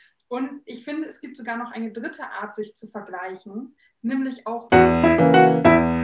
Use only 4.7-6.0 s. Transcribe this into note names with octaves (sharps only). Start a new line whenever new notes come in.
E2 F#4 F#5
E4 E5
C#3 E3 A#3
F#4 F#5
E2 E4 E5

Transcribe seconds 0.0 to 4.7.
Und ich finde, es gibt sogar noch eine dritte Art, sich zu vergleichen, nämlich auch